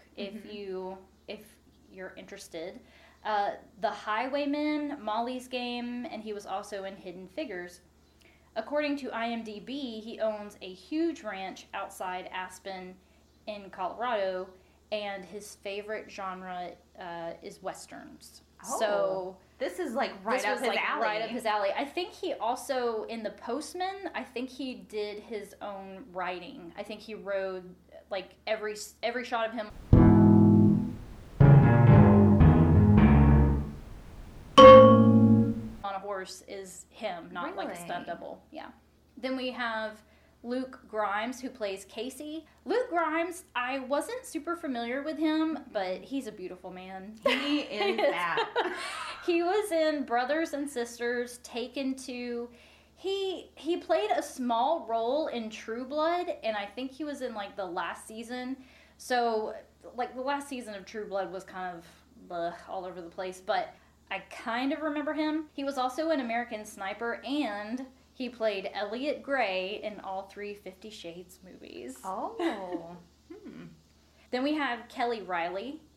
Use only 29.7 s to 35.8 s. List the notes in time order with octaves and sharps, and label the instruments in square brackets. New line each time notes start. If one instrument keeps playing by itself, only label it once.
[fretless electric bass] G#2 B2 E3
[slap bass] C#3 E3 G3
A#2 C#3
G2 D3 G3 G#3
F2 D#3 E3 B3
G#2
C#2 D3 D#3 A3
[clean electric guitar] A2 A#3 C#4 [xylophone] C5 C#6